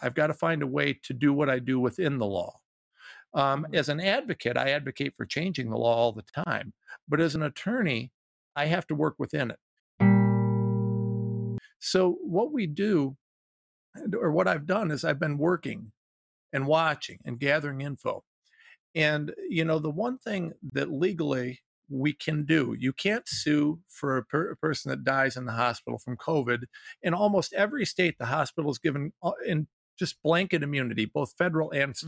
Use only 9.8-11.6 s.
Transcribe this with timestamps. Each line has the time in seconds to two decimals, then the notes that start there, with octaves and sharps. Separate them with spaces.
10.00 A#2 G3 B6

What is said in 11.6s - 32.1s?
So, what we do, or what I've done, is I've been working and watching and gathering info. And, you know, the one thing that legally we can do, you can't sue for a, per- a person that dies in the hospital from COVID. In almost every state, the hospital is given uh, in just blanket immunity, both federal and mm-hmm.